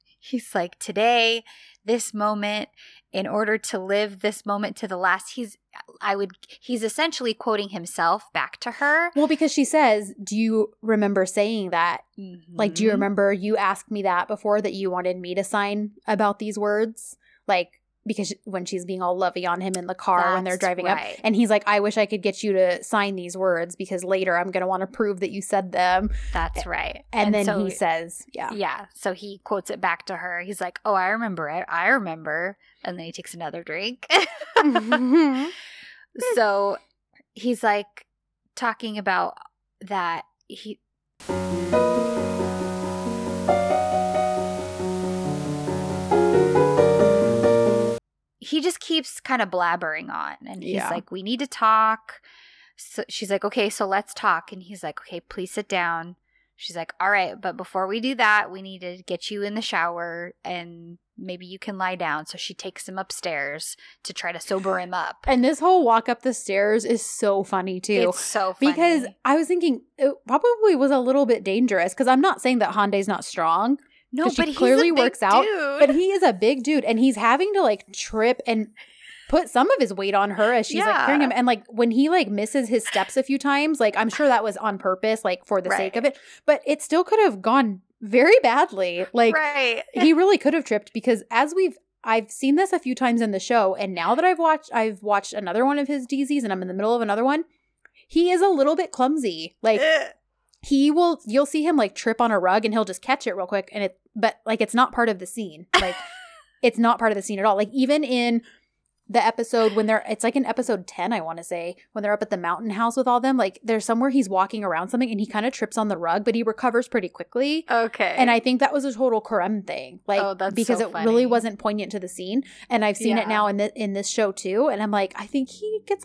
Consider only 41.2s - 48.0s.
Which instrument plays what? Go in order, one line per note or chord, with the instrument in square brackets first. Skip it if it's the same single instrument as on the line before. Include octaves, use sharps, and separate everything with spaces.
[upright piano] F#2
F3
A#3 B4 D#5
A#3
F#2
F#2
F#2
F#2
A#3
F#2
F#2 D5 F5
F#2 D#5 F#5
F#3 D#5 F#5
F#3 D#5 F#5
F#2
F#2
F#3
F#2
D3
D3
F#2
F#2
F#2 F4 G#4
D3 F#4 A#4
D3 G#4 B4
F#2 A#4 D5
G#3 A#4 D5
A#2
A#2 A#4 D5
G#3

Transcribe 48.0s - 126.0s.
he just keeps kind of blabbering on and he's Yeah. like we need to talk so she's like okay so let's talk. And he's like okay please sit down. She's like all right but before we do that we need to get you in the shower and maybe you can lie down. So she takes him upstairs to try to sober him up. And this whole walk up the stairs is so funny too. It's so funny. Because i was thinking it probably was a little bit dangerous because i'm not saying that Hande's not strong. No but he's a clearly big works out, dude. but he is a big dude and he's having to like trip and put some of his weight on her as she's like Yeah. carrying him. And like when he like misses his steps a few times like i'm sure that was on purpose like for the sake of it. But it still could have gone very badly. Like right. he really could have tripped because as we've I've seen this a few times in the show and now that I've watched I've watched another one of his dizis and I'm in the middle of another one he is a little bit clumsy. Like he will you'll see him like trip on a rug and he'll just catch it real quick and it but like it's not part of the scene. Like it's not part of the scene at all. Like even in the episode when they're it's like in episode 10 i want to say when they're up at the mountain house with all them like there's somewhere he's walking around something and he kind of trips on the rug but he recovers pretty quickly Okay. and i think that was a total Kerem thing like Oh, because so it really wasn't poignant to the scene and i've seen Yeah. it now in, the, in this show too and i'm like i think he gets